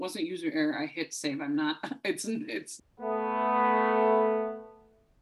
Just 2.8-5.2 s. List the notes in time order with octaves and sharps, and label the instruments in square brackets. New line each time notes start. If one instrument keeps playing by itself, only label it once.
[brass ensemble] A3 B3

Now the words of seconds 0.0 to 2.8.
wasn't user error, I hit save. I'm not, it's, it's